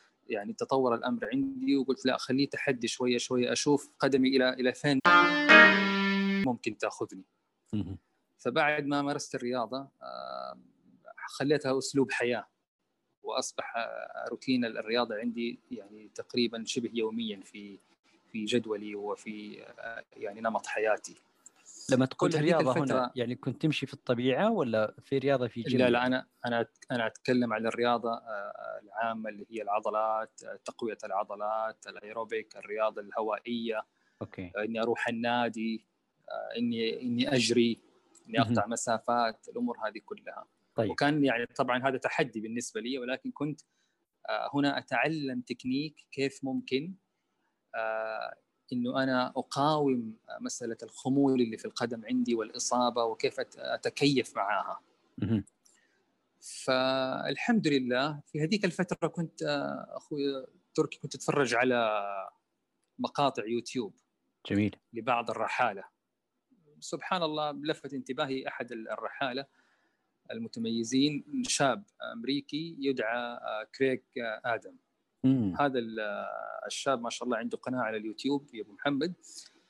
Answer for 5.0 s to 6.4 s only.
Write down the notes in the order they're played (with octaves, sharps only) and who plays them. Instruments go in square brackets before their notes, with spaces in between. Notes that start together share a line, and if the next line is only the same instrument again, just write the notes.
[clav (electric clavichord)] F3 [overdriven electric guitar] D4
[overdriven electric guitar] G3 [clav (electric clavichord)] A#3 D#4 G#4 D#5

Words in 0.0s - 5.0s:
يعني تطور الأمر عندي وقلت لا خليه تحدي شوية شوية أشوف قدمي إلى إلى فين